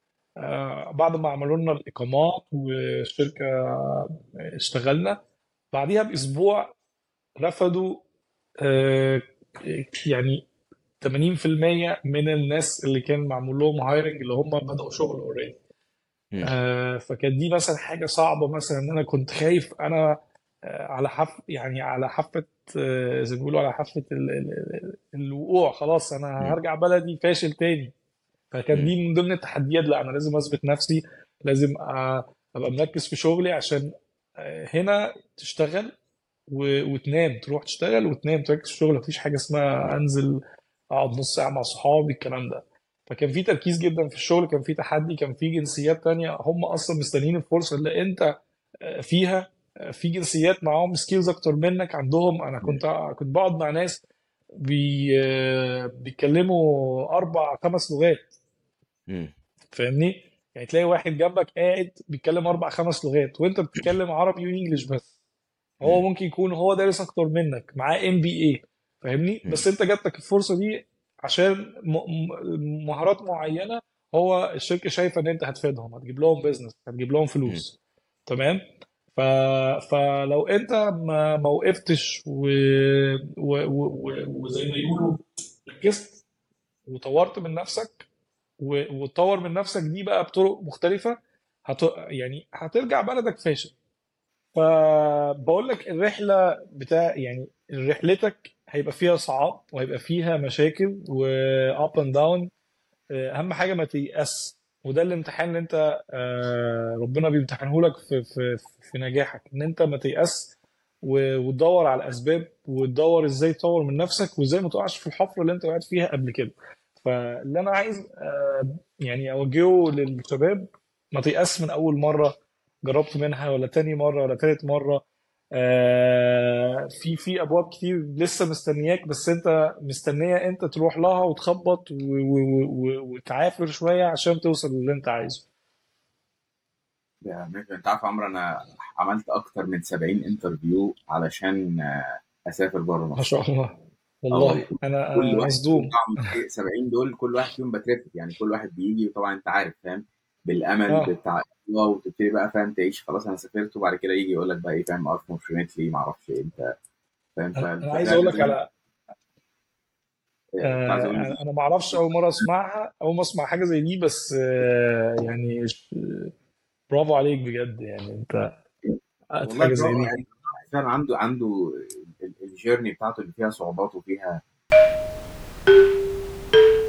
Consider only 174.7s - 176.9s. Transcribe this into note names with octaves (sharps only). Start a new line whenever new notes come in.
D#5
G4
A4